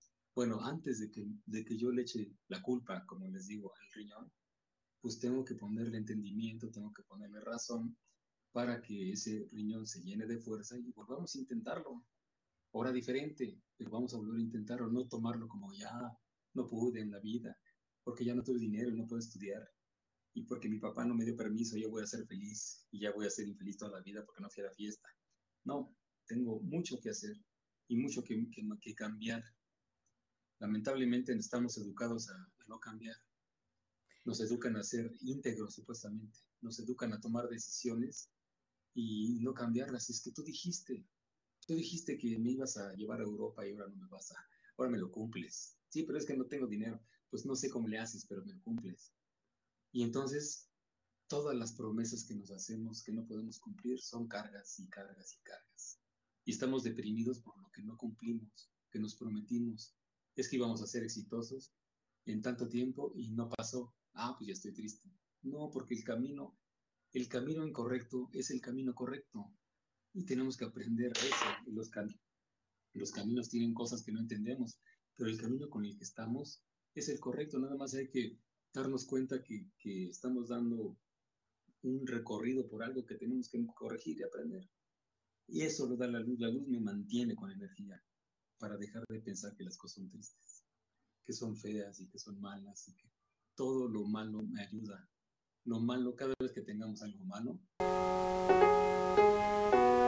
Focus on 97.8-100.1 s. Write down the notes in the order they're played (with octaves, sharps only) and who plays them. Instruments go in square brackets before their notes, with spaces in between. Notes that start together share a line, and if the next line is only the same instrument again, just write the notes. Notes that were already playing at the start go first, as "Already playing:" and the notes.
Already playing: [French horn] F#3 [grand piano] G#4
[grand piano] F#4
G#4
[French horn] G#3 [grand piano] G#4
[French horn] B3 [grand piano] F#4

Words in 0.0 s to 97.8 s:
Bueno, antes de que, de que yo le eche la culpa, como les digo, al riñón, pues tengo que ponerle entendimiento, tengo que ponerle razón para que ese riñón se llene de fuerza y volvamos a intentarlo. Hora diferente, pero vamos a volver a intentarlo, no tomarlo como ya no pude en la vida, porque ya no tuve dinero y no puedo estudiar, y porque mi papá no me dio permiso, yo voy a ser feliz y ya voy a ser infeliz toda la vida porque no fui a la fiesta. No, tengo mucho que hacer y mucho que, que, cambiar. Lamentablemente estamos educados a no cambiar nos educan a ser íntegros supuestamente, nos educan a tomar decisiones y no cambiarlas. Es que tú dijiste, tú dijiste que me ibas a llevar a Europa y ahora no me vas a, ahora me lo cumples. Sí, pero es que no tengo dinero, pues no sé cómo le haces, pero me lo cumples. Y entonces todas las promesas que nos hacemos que no podemos cumplir son cargas y cargas y cargas. Y estamos deprimidos por lo que no cumplimos, que nos prometimos. Es que íbamos a ser exitosos en tanto tiempo y no pasó ah, pues ya estoy triste. No, porque el camino, el camino incorrecto es el camino correcto. Y tenemos que aprender eso. Los, los caminos tienen cosas que no entendemos, pero el camino con el que estamos es el correcto. Nada más hay que darnos cuenta que, que estamos dando un recorrido por algo que tenemos que corregir y aprender. Y eso lo da la luz. La luz me mantiene con energía para dejar de pensar que las cosas son tristes, que son feas y que son malas y que todo lo malo me ayuda. Lo malo, cada vez que tengamos algo malo,